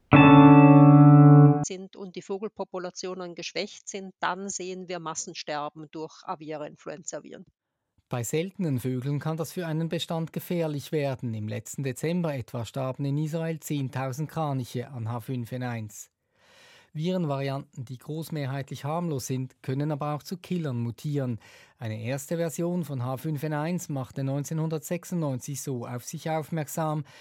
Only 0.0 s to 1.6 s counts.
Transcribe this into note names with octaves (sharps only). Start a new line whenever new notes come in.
D3 C#4 A5